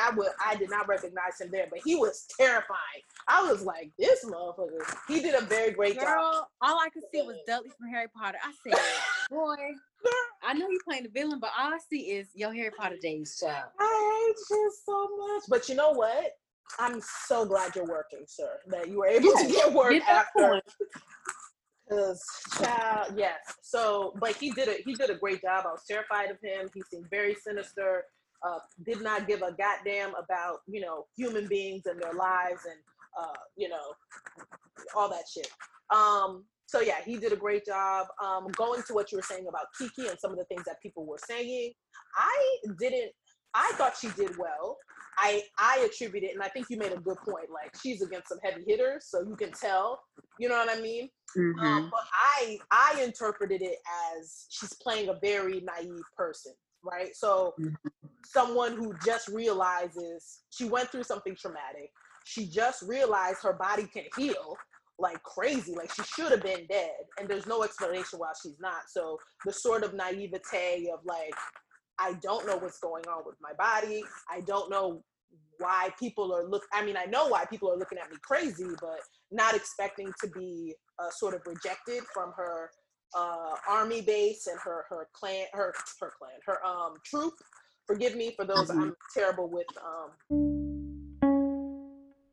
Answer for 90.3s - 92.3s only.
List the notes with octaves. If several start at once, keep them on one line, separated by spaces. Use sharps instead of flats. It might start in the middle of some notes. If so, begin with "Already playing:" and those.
Already playing: C#2 D4
C#4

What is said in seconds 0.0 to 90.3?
I would. I did not recognize him there, but he was terrifying. I was like, this motherfucker. He did a very great Girl, job. all I could see was Dudley from Harry Potter. I said, boy, I know you're playing the villain, but all I see is your Harry Potter days, child. I hate you so much. But you know what? I'm so glad you're working, sir. That you were able to get work Get after. Cause child, yes. So, but he did it. He did a great job. I was terrified of him. He seemed very sinister. Uh, did not give a goddamn about you know human beings and their lives and uh, you know all that shit. Um, so yeah, he did a great job. Um, going to what you were saying about Kiki and some of the things that people were saying, I didn't. I thought she did well. I I attribute it, and I think you made a good point. Like she's against some heavy hitters, so you can tell. You know what I mean? Mm-hmm. Um, but I I interpreted it as she's playing a very naive person, right? So Mhm. someone who just realizes she went through something traumatic. She just realized her body can heal like crazy, like she should have been dead, and there's no explanation why she's not. So the sort of naivete of like, I don't know what's going on with my body. I don't know why people are look. I mean, I know why people are looking at me crazy, but not expecting to be uh, sort of rejected from her uh, army base and her her clan, her her clan, her um troop. Forgive me for those. I'm terrible with um